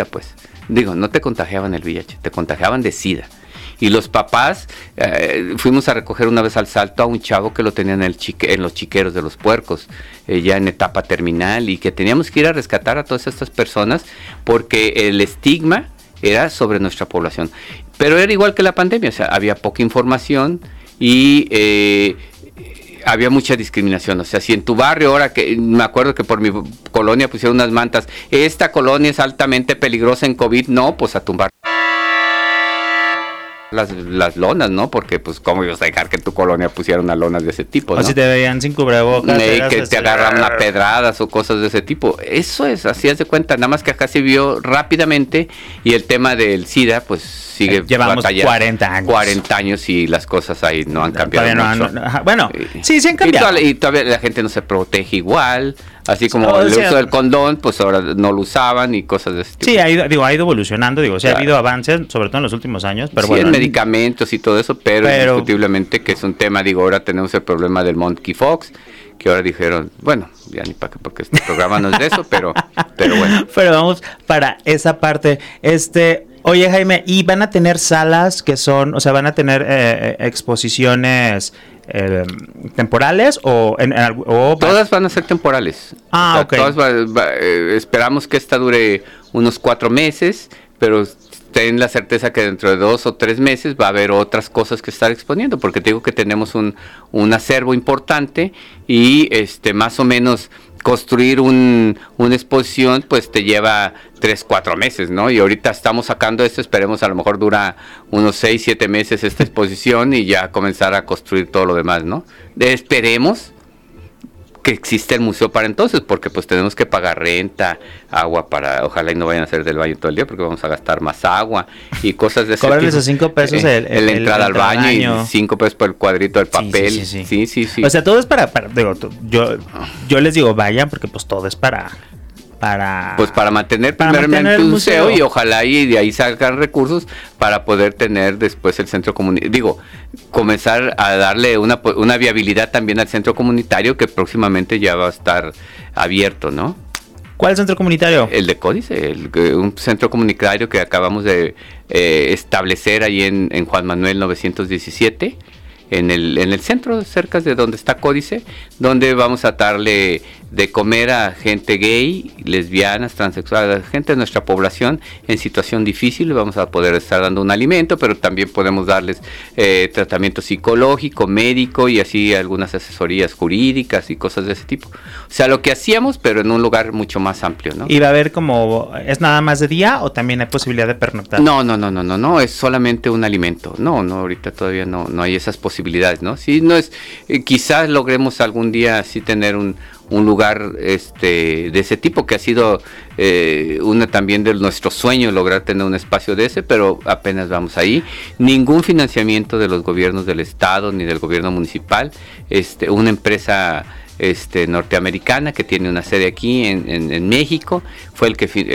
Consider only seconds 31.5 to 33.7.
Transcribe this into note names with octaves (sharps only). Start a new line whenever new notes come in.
E4 C#5 D5 F5 A5 B5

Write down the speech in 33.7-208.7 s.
las, las lonas, ¿no? Porque, pues, ¿cómo ibas a dejar que en tu colonia pusieran unas lonas de ese tipo? O si te veían sin cubrebocas. que te agarran a pedradas o cosas de ese tipo. Eso es, así es de cuenta. Nada más que acá se vio rápidamente y el tema del SIDA, pues sigue eh, Llevamos 40 años. 40 años y las cosas ahí no han cambiado mucho. bueno, sí, sí han cambiado. Y, todavía la gente no se protege igual. Así como el uso del condón, pues ahora no lo usaban y cosas de ese tipo. Sí, ha ido, digo, ha ido evolucionando, digo, sí ha habido avances, sobre todo en los últimos años, pero sí, en medicamentos y todo eso, pero, indiscutiblemente que es un tema, digo, ahora tenemos el problema del Monkey Fox, que ahora dijeron, bueno, ya ni para qué, porque este programa no es de eso, pero, pero bueno. Pero vamos para esa parte, este, Oye, Jaime, ¿y van a tener salas que son, o sea, van a tener eh, eh, exposiciones eh, temporales o, en, Todas van a ser temporales. Ah, ok. esperamos que esta dure unos cuatro meses, pero ten la certeza que dentro de dos o tres meses va a haber otras cosas que estar exponiendo, porque te digo que tenemos un, un acervo importante y este más o menos construir un, una exposición pues te lleva tres, cuatro meses, ¿no? Y ahorita estamos sacando esto, esperemos a lo mejor dura unos seis, siete meses esta exposición y ya comenzar a construir todo lo demás, ¿no? esperemos que existe el museo para entonces, porque pues tenemos que pagar renta, agua para, ojalá y no vayan a hacer del baño todo el día, porque vamos a gastar más agua y cosas de ese tipo. esos cinco pesos el, el, entrada al baño, y cinco pesos por el cuadrito del papel. Sí sí, sí O sea, todo es para, digo, yo, yo les digo vayan, porque pues todo es para para... Pues para mantener primeramente un museo, y ojalá y de ahí salgan recursos para poder tener después el centro comunitario. Digo, comenzar a darle una, una viabilidad también al centro comunitario que próximamente ya va a estar abierto, ¿no? ¿Cuál centro comunitario? El de Códice, un centro comunitario que acabamos de eh, establecer ahí en, en Juan Manuel 917 en el, en el centro, cerca de donde está Códice, donde vamos a darle de comer a gente gay, lesbianas, transexuales, gente de nuestra población en situación difícil. Vamos a poder estar dando un alimento, pero también podemos darles eh, tratamiento psicológico, médico y así algunas asesorías jurídicas y cosas de ese tipo. O sea, lo que hacíamos, pero en un lugar mucho más amplio, ¿no? ¿Y va a haber como, es nada más de día o también hay posibilidad de pernoctar? No, no, no, no, no, no, es solamente un alimento. No, no, ahorita todavía no, no hay esas posibilidades, ¿no? Sí, no es, eh, quizás logremos algún día así tener un, un lugar este, de ese tipo, que ha sido eh, una también de nuestros sueños lograr tener un espacio de ese, pero apenas vamos ahí. Ningún financiamiento de los gobiernos del Estado ni del gobierno municipal. Este, una empresa este, norteamericana que tiene una sede aquí en, México, fue el que